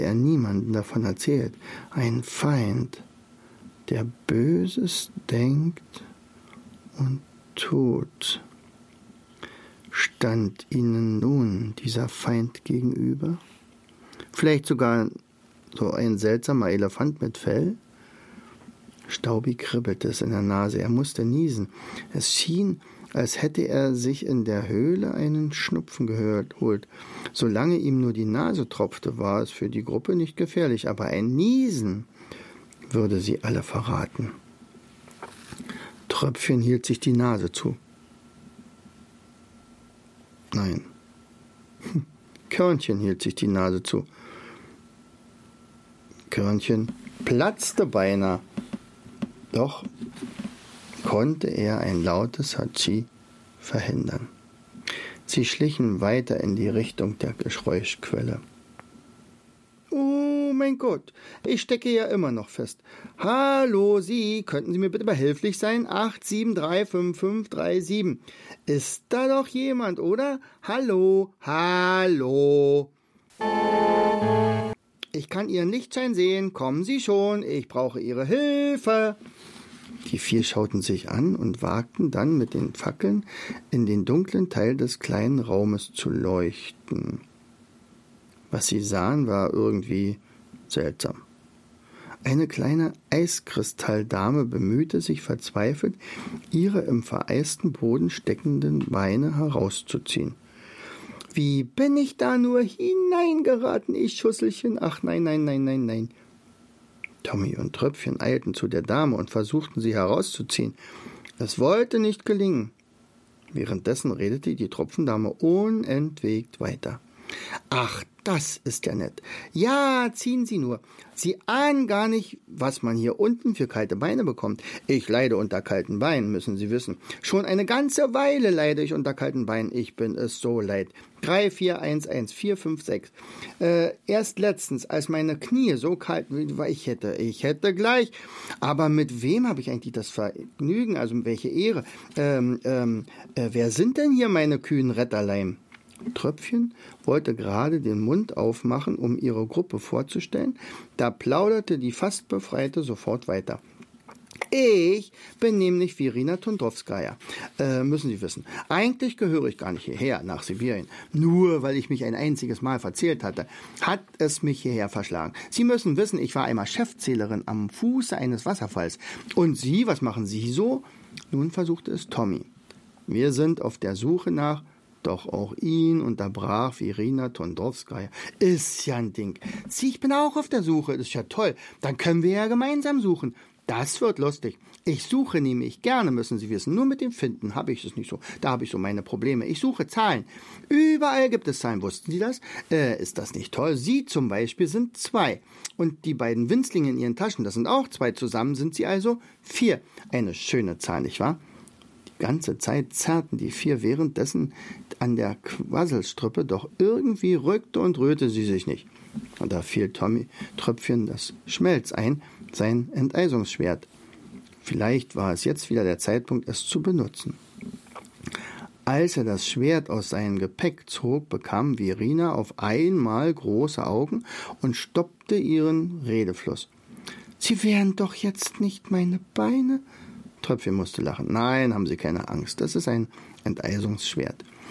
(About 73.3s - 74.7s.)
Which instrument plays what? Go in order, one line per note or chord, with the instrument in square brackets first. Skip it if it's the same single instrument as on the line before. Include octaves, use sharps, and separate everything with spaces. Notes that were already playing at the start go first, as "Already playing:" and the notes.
[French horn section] F2 F3 G#3 [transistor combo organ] A3 A4
[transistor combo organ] A2 G#4 [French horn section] G#3 A3